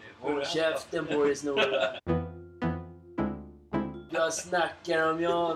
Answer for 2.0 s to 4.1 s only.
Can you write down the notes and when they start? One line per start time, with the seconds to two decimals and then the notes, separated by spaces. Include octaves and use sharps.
2.07 F2 E3 B3 F4
2.62 F2 E3 B3
3.18 D2 D3 G#3 C4 E4
3.72 D2 D3 G#3 C4 E4
3.94 F4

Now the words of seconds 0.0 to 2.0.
nu. Håll käften på dig Snorre.